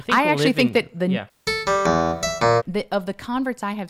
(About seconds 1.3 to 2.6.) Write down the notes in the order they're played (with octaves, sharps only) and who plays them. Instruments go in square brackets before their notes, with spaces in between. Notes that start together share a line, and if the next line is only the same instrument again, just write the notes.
[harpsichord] A4
G3
E2
E5
A#2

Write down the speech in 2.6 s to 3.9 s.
the of the converts I have